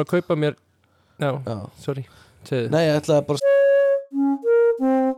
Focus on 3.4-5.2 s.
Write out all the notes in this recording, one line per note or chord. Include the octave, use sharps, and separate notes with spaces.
C#5
C#4
A#4
C4